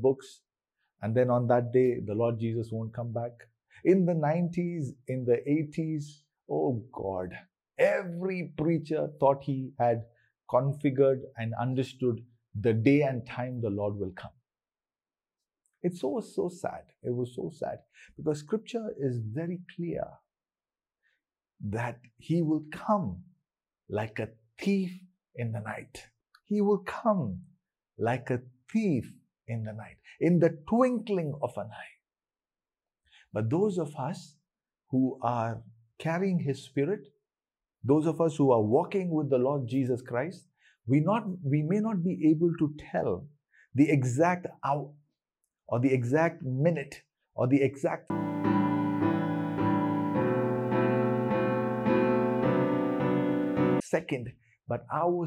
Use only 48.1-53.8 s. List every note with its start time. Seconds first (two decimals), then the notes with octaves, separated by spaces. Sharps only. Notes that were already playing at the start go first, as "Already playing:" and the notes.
Already playing: A2 E3 G3 D4
48.44 A2 E3 G3 D4
49.01 A2 E3 G3 D4
49.58 A2 E3 G3 D4
50.15 B2 A3 C4 E4
50.71 B2 A3 C4 E4
51.29 B2 A3 C4 E4
51.85 B2 A3 C4 E4
52.43 C3 F#3 B3 D4
52.99 C3 F#3 B3 D4
53.57 C3 F#3 B3 D4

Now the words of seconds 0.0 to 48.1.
books and then on that day the Lord Jesus won't come back in the 90s, in the 80s, oh God, every preacher thought he had configured and understood the day and time the Lord will come. It's so, so sad. It was so sad because scripture is very clear that he will come like a thief in the night. He will come like a thief in the night, in the twinkling of an eye. But those of us who are carrying his spirit, those of us who are walking with the Lord Jesus Christ, we not, we may not be able to tell the exact hour or the exact minute or the exact